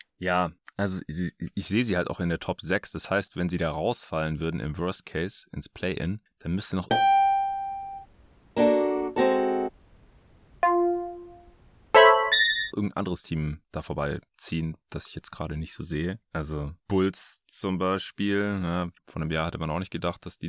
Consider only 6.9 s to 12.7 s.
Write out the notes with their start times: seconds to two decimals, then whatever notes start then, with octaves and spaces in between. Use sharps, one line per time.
6.91 G5
8.56 A#3 D4 F#4 A4
9.16 G#3 C4 F#4 A4
10.63 F4
11.95 A4 C5 C#5 E5 B5
12.32 A6 A#6